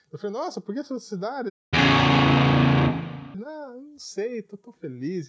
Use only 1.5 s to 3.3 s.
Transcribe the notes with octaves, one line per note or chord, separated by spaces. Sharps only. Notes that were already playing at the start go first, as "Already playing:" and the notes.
E2 C#3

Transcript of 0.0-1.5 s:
Eu falei: Nossa, por que felicidade?